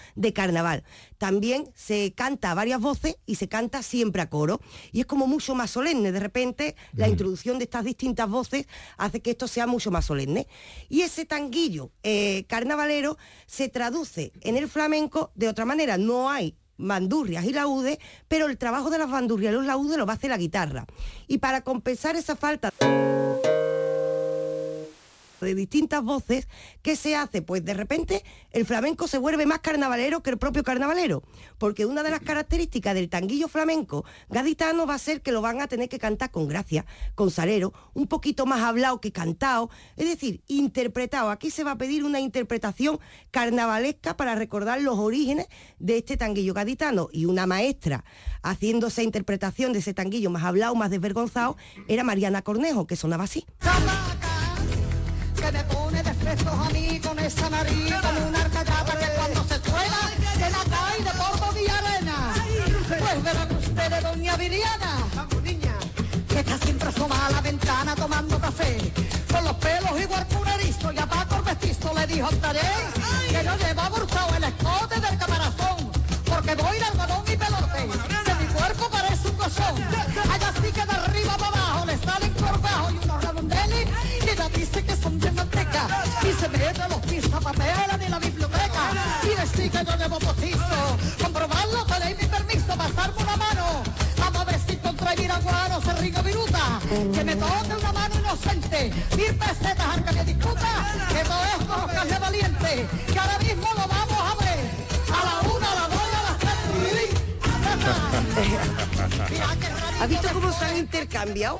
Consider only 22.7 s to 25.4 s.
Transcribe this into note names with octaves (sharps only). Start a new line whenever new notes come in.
C#3 A#3 C5
D#3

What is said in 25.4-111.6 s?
de distintas voces, ¿qué se hace? Pues de repente el flamenco se vuelve más carnavalero que el propio carnavalero, porque una de las características del tanguillo flamenco gaditano va a ser que lo van a tener que cantar con gracia, con salero, un poquito más hablado que cantado, es decir, interpretado. Aquí se va a pedir una interpretación carnavalesca para recordar los orígenes de este tanguillo gaditano y una maestra haciendo esa de ese tanguillo más hablado, más desvergonzado, era Mariana Cornejo, que sonaba así. que me pone de a mí con esa nariz como una que cuando se suena que la cae de polvo arena. Pues verán ustedes, doña Viriana, que está siempre asomada a la ventana tomando café, con los pelos igual que y a Paco el mestizo le dijo estaré que yo llevo abrochado el escote del camarazón, porque voy de algodón y pelote, colchón, allá sí que de arriba para abajo le salen corbajo y unos redondeles. Y ella dice que son de manteca. Y se mete los pisapapeles de la biblioteca. Y decir que yo llevo postizo, comprobarlo, tenéis mi permiso, pasarme una mano, vamos a ver si contra Viraguano se riga viruta, que me toque una mano inocente, mil pesetas al que me discuta, que nos cae valiente, que ahora mismo lo vamos ¿Has visto cómo se han intercambiado?